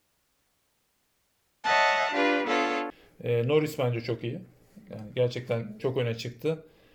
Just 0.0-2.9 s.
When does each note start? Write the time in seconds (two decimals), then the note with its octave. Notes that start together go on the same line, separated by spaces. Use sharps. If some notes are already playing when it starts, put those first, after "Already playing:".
1.63 C#5 D#5 E5 F#5 A5
2.12 D4 F4 G4 B4
2.46 B3 D4 F4 A4 C#5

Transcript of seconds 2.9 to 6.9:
E, Norris bence çok iyi. Yani gerçekten çok öne çıktı.